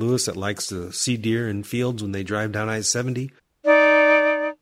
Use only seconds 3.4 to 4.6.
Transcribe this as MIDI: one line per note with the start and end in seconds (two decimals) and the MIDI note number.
3.64 4.47 63
3.64 4.47 74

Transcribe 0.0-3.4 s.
Louis that likes to see deer in fields when they drive down I 70